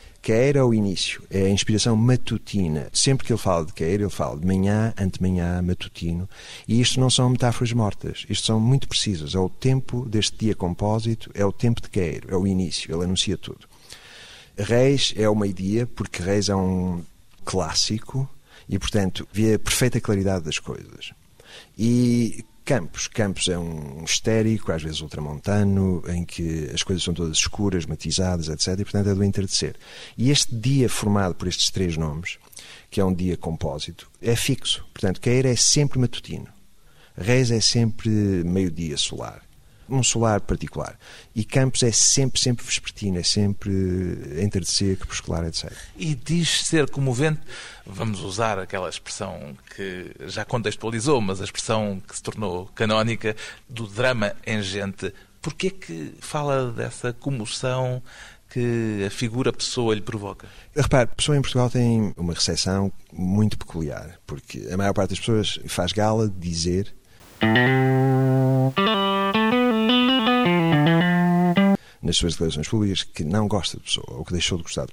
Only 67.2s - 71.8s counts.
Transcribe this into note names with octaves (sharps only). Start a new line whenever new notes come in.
A2
B2
C3
G3
A3
G3
A3
B3
A3
B3
C4
A3
B3
F3
E3
D3
E3
F3
G3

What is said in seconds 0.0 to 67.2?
quer ao início, é a inspiração matutina. Sempre que ele fala de quer, ele fala de manhã, antemanhã, matutino. E isto não são metáforas mortas. Isto são muito precisas. É o tempo deste dia compósito, é o tempo de quer, é o início. Ele anuncia tudo. Reis é o meio-dia, porque Reis é um clássico e, portanto, vê a perfeita claridade das coisas. E Campos. Campos é um histérico, às vezes ultramontano, em que as coisas são todas escuras, matizadas, etc. E, portanto, é do entardecer. E este dia formado por estes três nomes, que é um dia compósito, é fixo. Portanto, Queira é sempre matutino. Reis é sempre meio-dia solar um solar particular. E Campos é sempre, sempre vespertino, é sempre entardecer, crepuscular, etc. E diz ser comovente, vamos usar aquela expressão que já contextualizou, mas a expressão que se tornou canónica, do drama em gente. Porquê que fala dessa comoção que a figura pessoa lhe provoca? Repare, a pessoa em Portugal tem uma recepção muito peculiar, porque a maior parte das pessoas faz gala de dizer